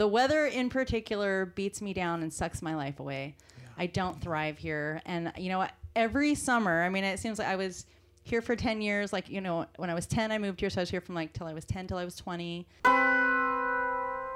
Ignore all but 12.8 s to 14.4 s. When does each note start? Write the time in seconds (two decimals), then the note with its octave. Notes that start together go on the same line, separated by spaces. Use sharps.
12.85 C4 B4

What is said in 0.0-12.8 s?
The weather in particular beats me down and sucks my life away. I don't thrive here. And you know what? Every summer, I mean, it seems like I was here for 10 years. Like, you know, when I was 10, I moved here. So I was here from like till I was 10 till I was 20.